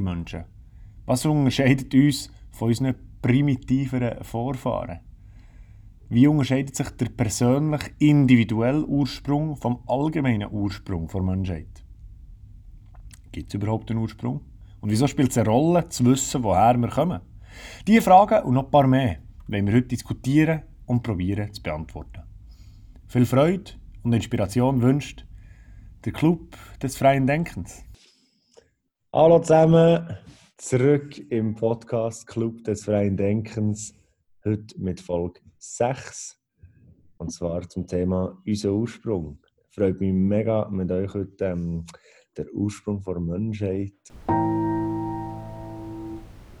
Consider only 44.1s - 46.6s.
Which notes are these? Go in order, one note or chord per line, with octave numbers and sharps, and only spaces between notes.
A2 E3 G5 A#5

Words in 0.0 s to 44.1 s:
Menschen? Was unterscheidet uns von unseren primitiveren Vorfahren? Wie unterscheidet sich der persönliche, individuelle Ursprung vom allgemeinen Ursprung der Menschheit? Gibt es überhaupt einen Ursprung? Und wieso spielt es eine Rolle, zu wissen, woher wir kommen? Diese Fragen und noch ein paar mehr wollen wir heute diskutieren und probieren zu beantworten. Viel Freude und Inspiration wünscht der Club des freien Denkens. Hallo zusammen, zurück im Podcast Club des freien Denkens. Heute mit Folge 6 und zwar zum Thema unser Ursprung. Freut mich mega, mit euch heute ähm, der Ursprung der Menschheit